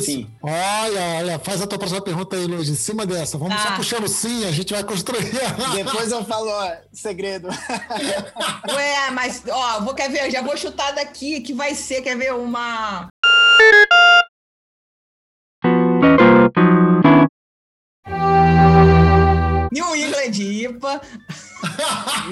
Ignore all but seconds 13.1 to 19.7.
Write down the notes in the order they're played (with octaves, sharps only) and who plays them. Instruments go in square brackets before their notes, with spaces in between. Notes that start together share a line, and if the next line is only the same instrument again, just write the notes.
[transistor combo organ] F6
A4
G#4
F5
[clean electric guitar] F3 B3 F#4
E2 C#4 B4 D#5
C2 G3 A#3 F4 B4 C5
F3 F#3 D#4
D#3 B3 C#4 D4 E4
[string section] E2 G4